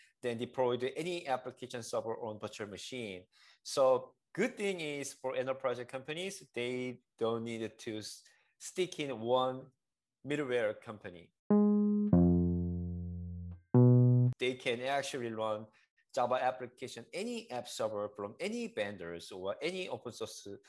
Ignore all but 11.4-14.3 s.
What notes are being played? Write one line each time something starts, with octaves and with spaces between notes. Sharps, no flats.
G#3
F2
B2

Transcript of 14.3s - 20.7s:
They can actually run Java application, any app server from any vendors or any open source